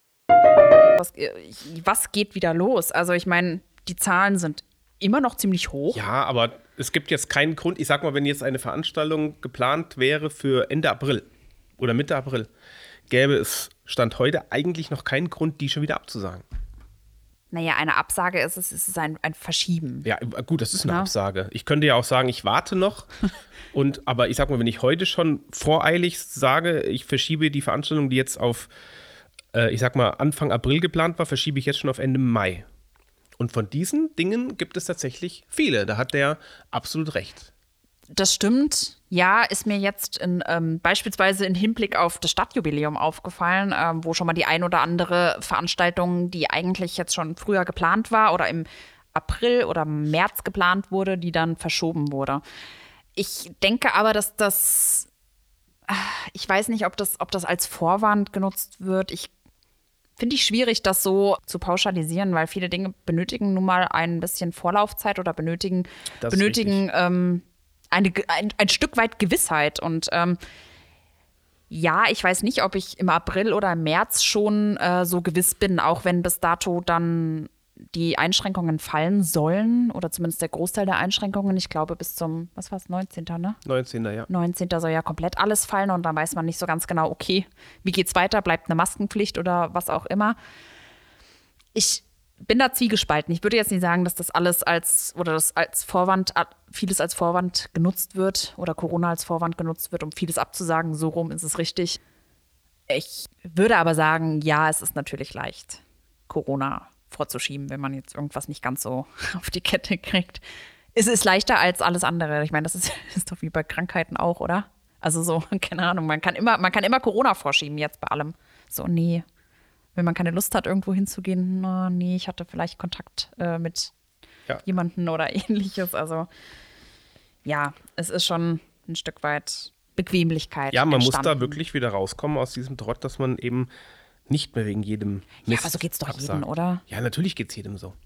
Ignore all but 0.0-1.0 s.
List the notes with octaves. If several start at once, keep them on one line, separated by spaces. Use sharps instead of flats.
F5
D#5
D5
D#5